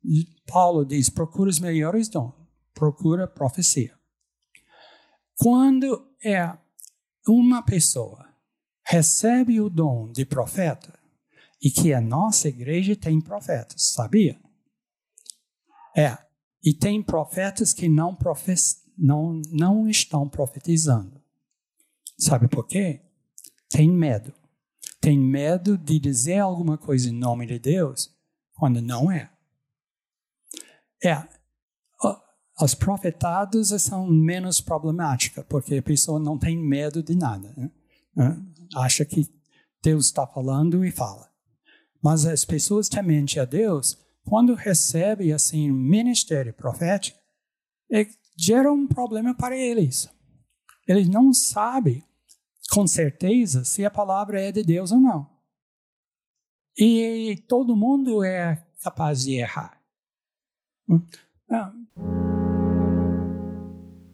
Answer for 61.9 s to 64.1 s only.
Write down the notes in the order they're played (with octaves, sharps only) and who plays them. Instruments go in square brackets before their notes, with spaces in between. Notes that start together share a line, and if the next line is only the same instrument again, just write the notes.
[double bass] F2 G#3